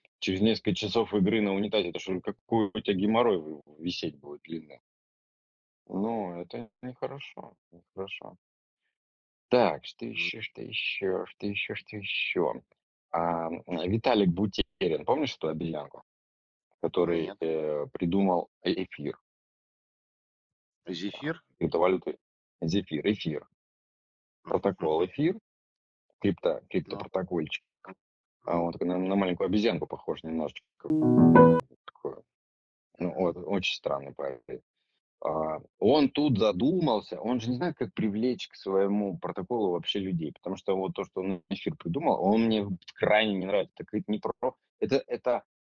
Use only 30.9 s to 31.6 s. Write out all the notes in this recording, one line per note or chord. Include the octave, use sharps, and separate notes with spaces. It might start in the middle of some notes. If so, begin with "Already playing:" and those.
Already playing: D#3
B2
E2
E2 B4